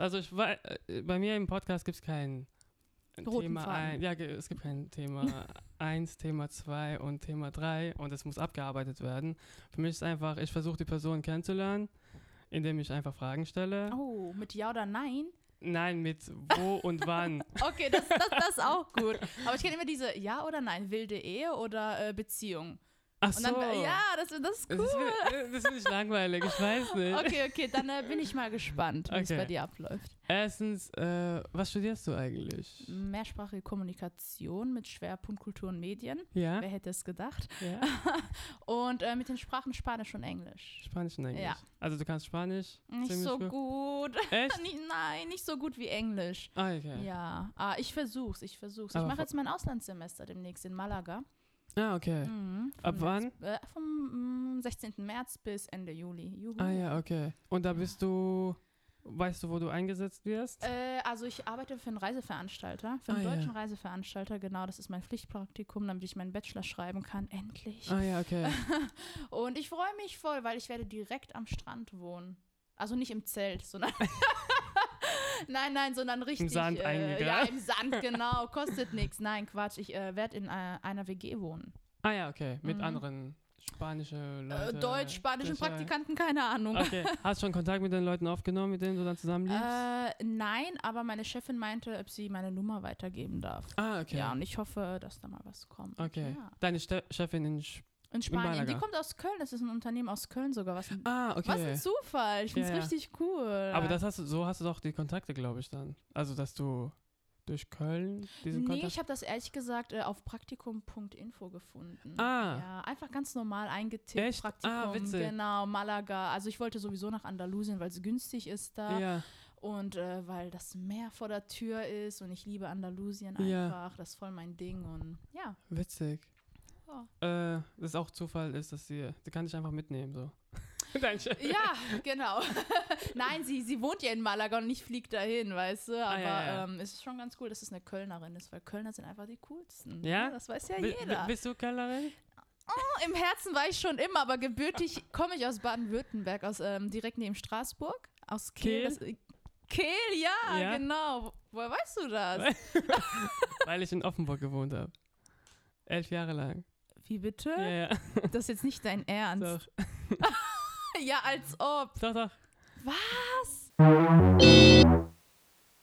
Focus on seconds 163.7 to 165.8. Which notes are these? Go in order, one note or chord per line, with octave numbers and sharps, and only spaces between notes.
D#3
E3
F#2
E2 B2 A3 D#4 F#4 C5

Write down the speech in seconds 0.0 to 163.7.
Also ich äh, bei mir im Podcast gibt es kein Roten Thema Faden. ein, ja, es gibt kein Thema 1, Thema 2 und Thema 3 und es muss abgearbeitet werden. Für mich ist einfach, ich versuche die Person kennenzulernen, indem ich einfach Fragen stelle. Oh, mit Ja oder Nein? Nein, mit wo und wann. Okay, das, das, das ist auch gut. Aber ich kenne immer diese Ja oder Nein, wilde Ehe oder äh, Beziehung. Ach so. dann, ja, das, das ist Das cool. ist, mir- das finde ich langweilig, ich weiß nicht. Okay, okay, dann äh, bin ich mal gespannt, wie es Okay. bei dir abläuft. Erstens, äh, was studierst du eigentlich? Mehrsprachige Kommunikation mit Schwerpunkt Kultur und Medien. Ja? Wer hätte es gedacht? ja? Und äh, mit den Sprachen Spanisch und Englisch. Spanisch und Englisch. Ja. Also du kannst Spanisch? Nicht so gut. Echt? Nie- Nein, nicht so gut wie Englisch. Ah, okay. Ja, ah, ich versuch's, ich versuch's. Ich Aber mache vo- jetzt mein Auslandssemester demnächst in Malaga. Ah, okay. Mhm, Ab wann? März- Äh, vom mm, 16. März bis Ende Juli. Juhu. Ah ja, okay. Und da bist du, weißt du, wo du eingesetzt wirst? Äh, also ich arbeite für einen Reiseveranstalter, für einen Ah, ja. deutschen Reiseveranstalter, genau, das ist mein Pflichtpraktikum, damit ich meinen Bachelor schreiben kann, endlich. Ah ja, okay. Und ich freue mich voll, weil ich werde direkt am Strand wohnen. Also nicht im Zelt, sondern Nein, nein, sondern richtig Sand äh. Ja, im Sand, genau, kostet nichts. Nein, Quatsch, ich äh, werde in äh, einer WG wohnen. Ah ja, okay. Mit Mhm. anderen spanischen Leuten. Äh, Deutsch, spanischen Sicher. Praktikanten, keine Ahnung. Okay. Hast du schon Kontakt mit den Leuten aufgenommen, mit denen du dann zusammenlebst? Äh, nein, aber meine Chefin meinte, ob sie meine Nummer weitergeben darf. ah, okay. Ja, und ich hoffe, dass da mal was kommt. Okay. Ja. Deine Ste Chefin in Sp In Spanien. Malaga. Die kommt aus Köln. Das ist ein Unternehmen aus Köln sogar. Was ein, Ah, okay. was ein Zufall. Ich finde es ja. richtig cool. Aber das hast du, so hast du doch die Kontakte, glaube ich, dann. Also, dass du durch Köln diesen Nee, ich habe das ehrlich gesagt äh, auf praktikum.info gefunden. Ah. Ja, einfach ganz normal eingetippt. Echt? Praktikum, Ah, witzig. genau, Malaga. Also ich wollte sowieso nach Andalusien, weil es günstig ist da. ja. Und äh, weil das Meer vor der Tür ist und ich liebe Andalusien Ja. einfach. Das ist voll mein Ding. Und ja. Witzig. Ja. Äh, das auch Zufall ist, dass sie, die kann ich einfach mitnehmen, so. Ja, genau. Nein, sie, sie wohnt ja in Malaga und ich fliege dahin, weißt du. Aber Ah, ja, ja. Ähm, es ist schon ganz cool, dass es eine Kölnerin ist, weil Kölner sind einfach die coolsten. Ja? Das weiß ja jeder. bi- Bist du Kellnerin? Oh, Im Herzen war ich schon immer, aber gebürtig komme ich aus Baden-Württemberg, aus ähm, direkt neben Straßburg, aus Kehl. Kehl? Das, äh, Kehl, ja, Ja. genau. Woher weißt du das? Weil ich in Offenburg gewohnt habe. Elf Jahre lang. Wie bitte? Ja, ja. Das ist jetzt nicht dein Ernst. Doch. Ja, als ob. Doch, doch. Was?